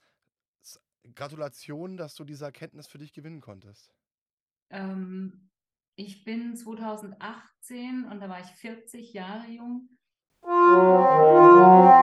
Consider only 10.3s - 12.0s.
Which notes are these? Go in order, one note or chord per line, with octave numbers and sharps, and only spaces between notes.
F4
F#3
C4
D#3
F4
F#3
C4